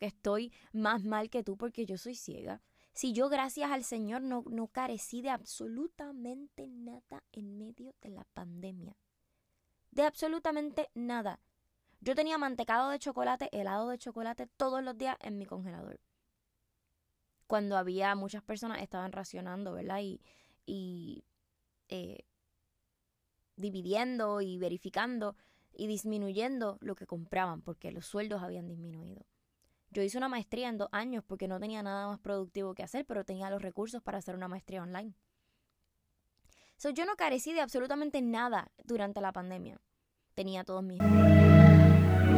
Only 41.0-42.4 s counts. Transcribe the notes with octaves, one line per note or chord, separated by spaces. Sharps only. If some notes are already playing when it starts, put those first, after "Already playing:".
Already playing: F#2 D#3 G#3 E5
F#2 D#3 F#3 A3 F#5